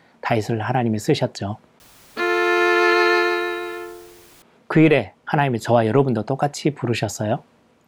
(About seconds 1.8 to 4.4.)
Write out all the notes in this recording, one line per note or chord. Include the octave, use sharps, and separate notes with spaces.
F4 A4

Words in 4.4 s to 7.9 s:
그 일에 하나님이 저와 여러분도 똑같이 부르셨어요.